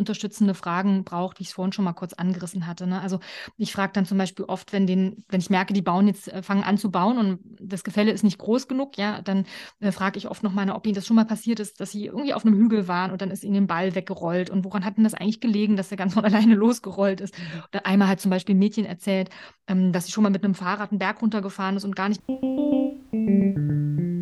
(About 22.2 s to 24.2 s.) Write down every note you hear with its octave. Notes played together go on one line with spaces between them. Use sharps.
C4
C4
D4
C4
A3
G3
G3
D3
D3
F3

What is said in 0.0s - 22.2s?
unterstützende Fragen braucht, wie ich es vorhin schon mal kurz angerissen hatte. Ne? Also ich frage dann zum Beispiel oft, wenn den, wenn ich merke, die bauen jetzt, äh, fangen an zu bauen und das Gefälle ist nicht groß genug, ja, dann äh, frage ich oft noch mal, ob ihnen das schon mal passiert ist, dass sie irgendwie auf einem Hügel waren und dann ist ihnen den Ball weggerollt. Und woran hat denn das eigentlich gelegen, dass er ganz von alleine losgerollt ist? Oder einmal hat zum Beispiel ein Mädchen erzählt, ähm, dass sie schon mal mit einem Fahrrad einen Berg runtergefahren ist und gar nicht